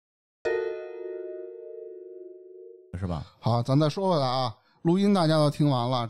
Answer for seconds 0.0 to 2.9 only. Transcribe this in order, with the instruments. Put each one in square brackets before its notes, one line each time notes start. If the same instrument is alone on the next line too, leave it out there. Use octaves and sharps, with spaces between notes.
[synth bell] F4 F#4 A4 A#4 D#5